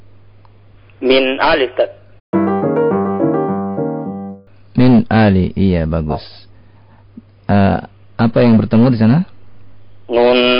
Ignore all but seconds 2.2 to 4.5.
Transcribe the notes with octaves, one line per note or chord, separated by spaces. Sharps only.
G2 E4
G4
D#3 A#3 C#4 G#4
A#4
G2 G4
G4
D#3 A#3 C#4 E4
G4
G2
D#3 A#3 C#4
G2